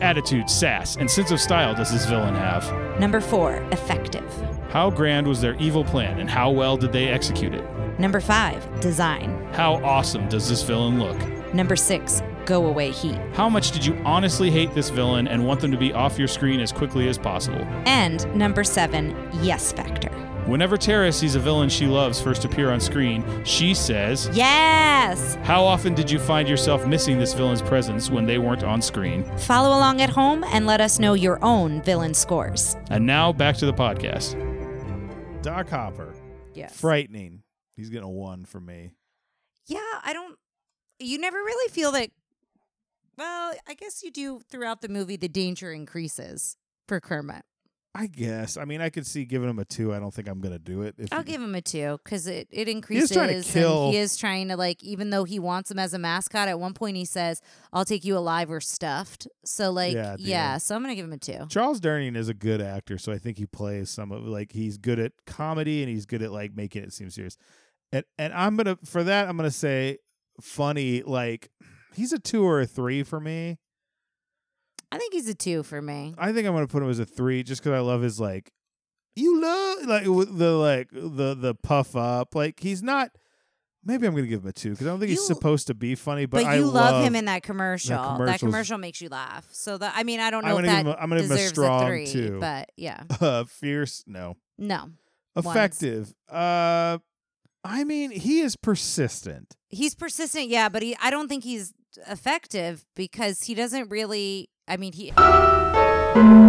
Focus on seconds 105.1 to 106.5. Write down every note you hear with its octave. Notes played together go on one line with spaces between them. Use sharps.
D#2 E4 F#4 G4 E5 E6
A4 C#5 D#5
A2 A3 A#3 G4 A#4 B5 C6 F#6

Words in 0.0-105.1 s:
attitude, sass, and sense of style does this villain have? Number 4, effective. How grand was their evil plan and how well did they execute it? Number 5, design. How awesome does this villain look? Number 6, go away heat. How much did you honestly hate this villain and want them to be off your screen as quickly as possible? And number 7, yes factor. Whenever Tara sees a villain she loves first appear on screen, she says, Yes! How often did you find yourself missing this villain's presence when they weren't on screen? Follow along at home and let us know your own villain scores. And now back to the podcast. Doc Hopper, Yes. frightening. He's getting a one from me. Yeah, I don't. You never really feel that. Well, I guess you do throughout the movie. The danger increases for Kermit. I guess. I mean, I could see giving him a two. I don't think I'm gonna do it. If I'll you- give him a two because it, it is increases. trying to kill- he is trying to like, even though he wants him as a mascot. At one point, he says, "I'll take you alive or stuffed." So like, Yeah, yeah. at the end. so I'm gonna give him a two. Charles Durning is a good actor, so I think he plays some of like he's good at comedy and he's good at like making it seem serious. And and I'm gonna for that I'm gonna say funny like he's a two or a three for me. I think he's a two for me. I think I'm gonna put him as a three just because I love his like you love like the like the the puff up like he's not. Maybe I'm gonna give him a two because I don't think he's supposed to be funny, but, But, I you love, him in that commercial. That commercial makes you laugh. So that I mean, I don't know I'm if that a- I'm gonna give him a strong three, two. but yeah, uh, fierce. No, no, effective. Uh, I mean, he is persistent. he's persistent. Yeah, but he, I don't think he's effective because he doesn't really. I mean, he